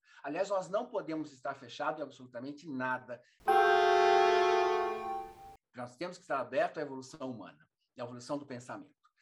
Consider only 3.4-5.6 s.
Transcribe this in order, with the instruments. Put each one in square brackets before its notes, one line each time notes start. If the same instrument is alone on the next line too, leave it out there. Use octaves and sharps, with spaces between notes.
[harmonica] A3 [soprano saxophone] F4 [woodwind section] F#4 G#4 [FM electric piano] G5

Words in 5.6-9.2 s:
Nós temos que estar abertos à evolução humana, à evolução do pensamento.